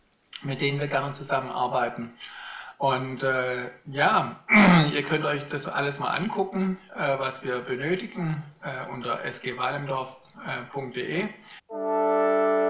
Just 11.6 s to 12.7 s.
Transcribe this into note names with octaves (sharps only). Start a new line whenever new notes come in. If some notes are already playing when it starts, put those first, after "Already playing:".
G3 D4 A4 E5